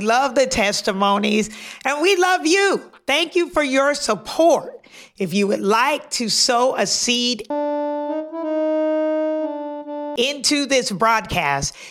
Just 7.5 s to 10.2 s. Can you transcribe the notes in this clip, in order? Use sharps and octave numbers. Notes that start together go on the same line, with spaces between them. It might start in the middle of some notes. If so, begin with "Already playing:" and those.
Already playing: D4
D#4
E4
D#4
D4
D4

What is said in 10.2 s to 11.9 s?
into this broadcast,